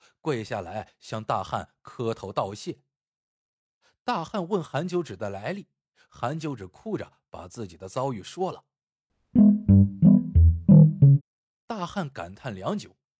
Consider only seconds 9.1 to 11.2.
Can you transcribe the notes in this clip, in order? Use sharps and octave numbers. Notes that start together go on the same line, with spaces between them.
G#3 B3
G2
E3 G3 B3
E2
D#3 G3
C#3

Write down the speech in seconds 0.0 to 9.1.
跪下来向大汉磕头道谢。大汉问韩九指的来历，韩九指哭着把自己的遭遇说了。